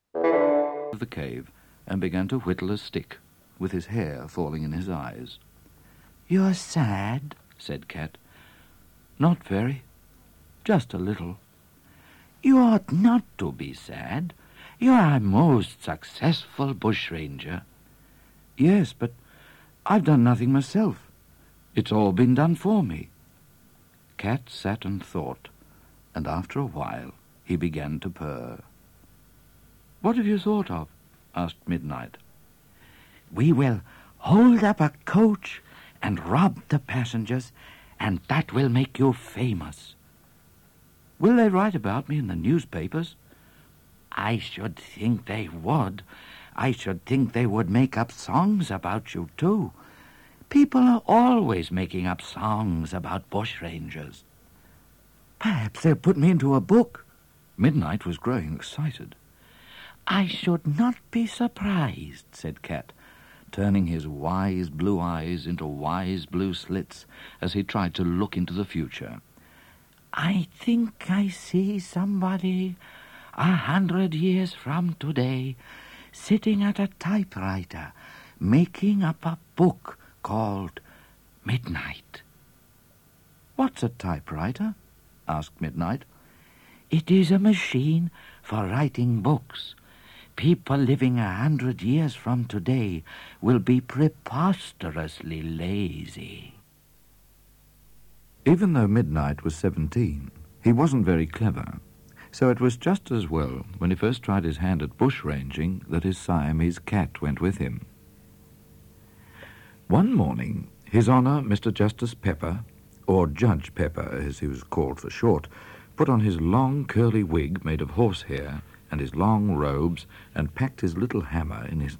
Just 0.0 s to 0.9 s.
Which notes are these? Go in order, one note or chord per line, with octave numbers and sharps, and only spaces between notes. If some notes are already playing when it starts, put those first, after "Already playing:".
E2
E3
D3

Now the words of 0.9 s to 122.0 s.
of the cave and began to whittle a stick, with his hair falling in his eyes. You're sad, said Cat. Not very. Just a little. You ought not to be sad. You are a most successful bushranger. Yes, but I've done nothing myself. It's all been done for me. Cat sat and thought, and after a while he began to purr. What have you thought of? asked Midnite. We will hold up a coach and rob the passengers, and that will make you famous. Will they write about me in the newspapers? I should think they would. I should think they would make up songs about you, too. People are always making up songs about bushrangers. Perhaps they'll put me into a book. Midnite was growing excited. I should not be surprised, said Cat, turning his wise blue eyes into wise blue slits as he tried to look into the future. I think I see somebody a hundred years from today sitting at a typewriter making up a book called Midnite. What's a typewriter? asked Midnite. It is a machine for writing books. People living a hundred years from today will be preposterously lazy. Even though Midnite was seventeen, he wasn't very clever, so it was just as well, when he first tried his hand at bushranging, that his Siamese cat went with him. One morning, His Honour Mr. Justice Pepper, or Judge Pepper as he was called for short, put on his long curly wig made of horsehair and his long robes, and packed his little hammer in his